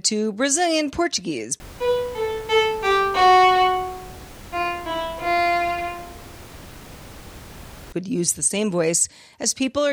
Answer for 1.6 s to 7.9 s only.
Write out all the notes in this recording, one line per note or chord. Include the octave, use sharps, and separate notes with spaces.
B4
A4
A4
G4
F#4
F4
E4
F4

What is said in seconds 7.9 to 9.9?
would use the same voice as people are